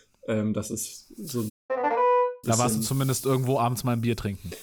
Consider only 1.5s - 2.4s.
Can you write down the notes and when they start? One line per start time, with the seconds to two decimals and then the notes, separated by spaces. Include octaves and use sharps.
1.70 C4
1.76 B3
1.83 D4
1.90 A#3
1.97 B4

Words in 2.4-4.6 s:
Da warst du zumindest irgendwo abends mal ein Bier trinken.